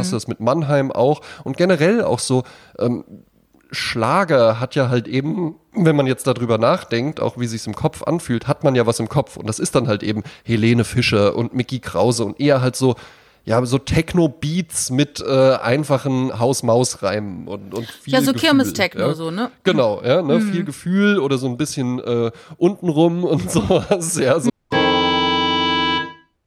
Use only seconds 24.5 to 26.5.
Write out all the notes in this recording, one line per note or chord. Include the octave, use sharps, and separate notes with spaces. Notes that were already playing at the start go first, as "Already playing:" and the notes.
F2 D#3 E4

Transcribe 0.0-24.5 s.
hast du das mit Mannheim auch und generell auch so, ähm, Schlager hat ja halt eben, wenn man jetzt darüber nachdenkt, auch wie sich's im Kopf anfühlt, hat man ja was im Kopf. Und das ist dann halt eben Helene Fischer und Mickey Krause und eher halt so, ja, so Techno-Beats mit äh, einfachen Haus-Maus-Reimen und, und viel Ja, so Kirmes-Techno ja. so, ne? Genau, ja, ne, viel Gefühl oder so ein bisschen äh, untenrum und sowas, ja, so